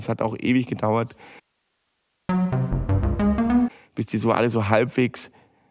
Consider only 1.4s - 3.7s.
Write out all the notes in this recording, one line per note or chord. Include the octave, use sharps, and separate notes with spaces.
F#3
C3
F#1
G2
C#2
G#3
A#3
B3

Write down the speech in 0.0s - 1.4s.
Es hat auch ewig gedauert,